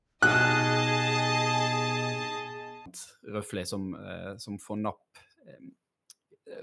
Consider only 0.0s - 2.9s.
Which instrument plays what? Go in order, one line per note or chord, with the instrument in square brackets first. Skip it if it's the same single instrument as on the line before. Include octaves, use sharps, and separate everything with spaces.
[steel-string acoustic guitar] B2 D#4 G4 [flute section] G#4 [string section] D#5 A5 [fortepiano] F#6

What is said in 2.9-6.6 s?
røftlig som, uh, som får napp. Uh,